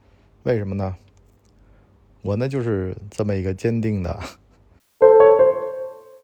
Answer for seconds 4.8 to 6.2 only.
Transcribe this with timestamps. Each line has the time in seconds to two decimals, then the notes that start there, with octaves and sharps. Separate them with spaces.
5.02 A4 C5
5.20 C#5
5.39 C5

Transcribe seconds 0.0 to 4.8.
为什么呢？我呢就是这么一个坚定的